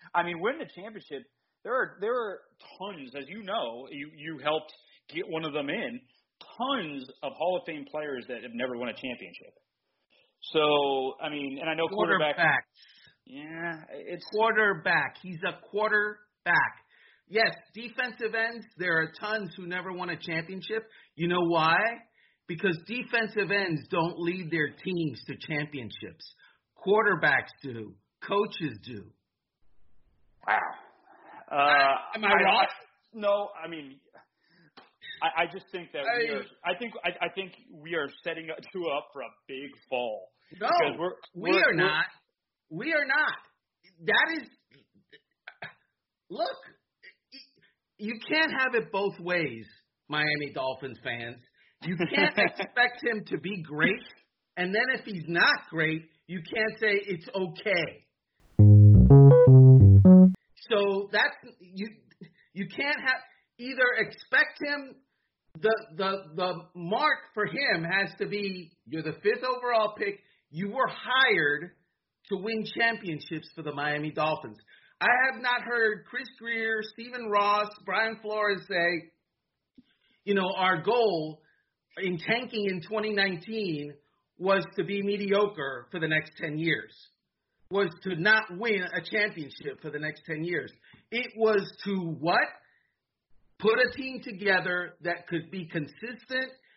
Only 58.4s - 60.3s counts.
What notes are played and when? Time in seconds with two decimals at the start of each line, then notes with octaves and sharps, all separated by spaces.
58.59 G#2
58.95 B1
59.10 C#3
59.31 B4
59.47 C3
59.80 G2
60.05 F#3